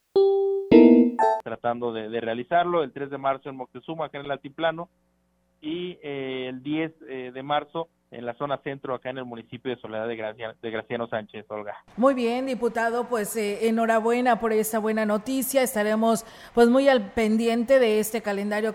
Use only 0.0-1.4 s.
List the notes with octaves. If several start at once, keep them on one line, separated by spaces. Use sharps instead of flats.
G4
A#3 B3 D#4 E4 A4 A#4
A4 E5 G5 A5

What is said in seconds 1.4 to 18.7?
tratando de, de, realizarlo, el 3 de marzo en Moctezuma, acá en el Altiplano, y eh, el 10 eh, de marzo en la zona centro, acá en el municipio de Soledad de, Gracia, de Graciano Sánchez, Olga. Muy bien, diputado, pues eh, enhorabuena por esta buena noticia. Estaremos pues muy al pendiente de este calendario